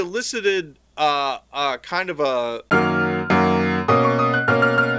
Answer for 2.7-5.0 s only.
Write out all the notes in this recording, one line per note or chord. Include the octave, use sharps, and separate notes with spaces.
F#2 D#3 F#3 A#3 F6
F#2 D#3 F#3 A#3
B2 A#3 C#4 D#6
C#6
D#6
F#6
B2 A#3 C#4 F6
F6
F6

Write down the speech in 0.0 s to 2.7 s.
elicited uh, uh, kind of a,